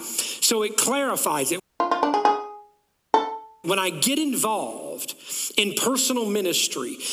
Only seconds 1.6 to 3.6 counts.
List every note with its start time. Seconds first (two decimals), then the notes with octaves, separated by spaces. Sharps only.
1.80 F4
1.91 F4
2.03 D4
2.14 G#4
2.25 G#4
3.14 A4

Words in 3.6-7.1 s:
When I get involved in personal ministry,